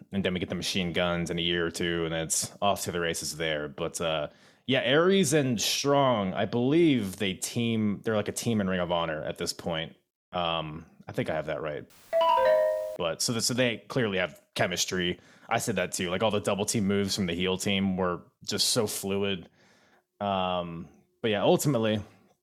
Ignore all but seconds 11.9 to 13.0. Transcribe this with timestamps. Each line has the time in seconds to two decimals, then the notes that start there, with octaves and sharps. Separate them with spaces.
12.13 E5
12.21 B5
12.29 A#5
12.37 C5
12.45 D#5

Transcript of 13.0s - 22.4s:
But so the, so they clearly have chemistry. I said that too. Like all the double team moves from the heel team were just so fluid um, but yeah, ultimately,